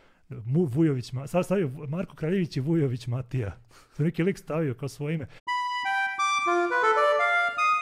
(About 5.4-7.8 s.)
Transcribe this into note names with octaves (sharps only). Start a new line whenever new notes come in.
B5
G5
D6
F4
B4
A4
D5
F5
D#6